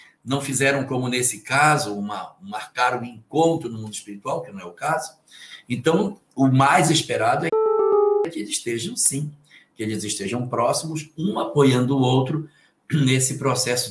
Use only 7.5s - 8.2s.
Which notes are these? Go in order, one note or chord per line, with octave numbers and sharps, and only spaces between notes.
A4
G#4
G4
G#4